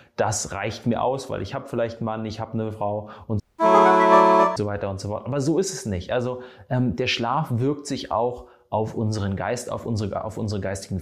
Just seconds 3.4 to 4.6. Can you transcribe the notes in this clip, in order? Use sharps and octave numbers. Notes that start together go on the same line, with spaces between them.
F#3 A3 E4
G#4
F#5
E5
D5
D5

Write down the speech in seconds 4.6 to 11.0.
so weiter und so fort. Aber so ist es nicht. Also ähm, der Schlaf wirkt sich auch auf unseren Geist, auf unsere, auf unsere geistigen